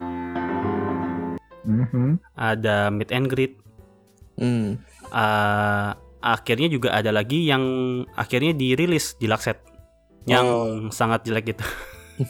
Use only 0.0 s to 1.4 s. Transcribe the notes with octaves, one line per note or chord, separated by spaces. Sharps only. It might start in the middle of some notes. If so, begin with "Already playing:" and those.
Already playing: F2 F3
F2 F3
G2 G3
G#2 G#3
G2 G3
F2 F3
F2 F3
G#3